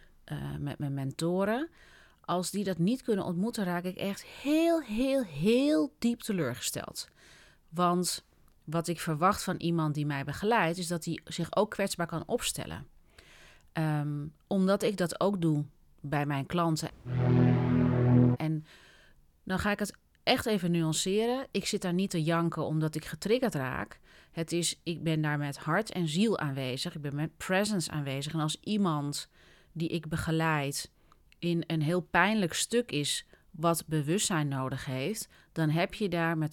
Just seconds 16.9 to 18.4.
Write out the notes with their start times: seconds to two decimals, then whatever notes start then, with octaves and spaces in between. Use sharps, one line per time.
17.04 E2 B2
17.59 E2 B2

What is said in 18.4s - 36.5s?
En dan ga ik het echt even nuanceren. Ik zit daar niet te janken omdat ik getriggerd raak. Het is, ik ben daar met hart en ziel aanwezig. Ik ben met presence aanwezig. En als iemand die ik begeleid in een heel pijnlijk stuk is wat bewustzijn nodig heeft, dan heb je daar met